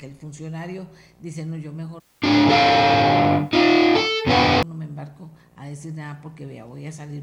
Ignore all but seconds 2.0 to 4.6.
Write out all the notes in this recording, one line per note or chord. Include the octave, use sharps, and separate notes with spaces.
D3 F#3 D4
D3 G3 A4 F5
D#4 F4
A4
F2 B2 D3 B3 B4 F#5